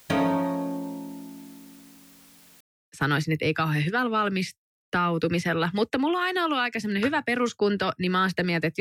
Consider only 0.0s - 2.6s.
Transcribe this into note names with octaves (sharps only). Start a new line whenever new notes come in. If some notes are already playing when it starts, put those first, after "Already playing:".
F3 A3 C#4 D#4 A#4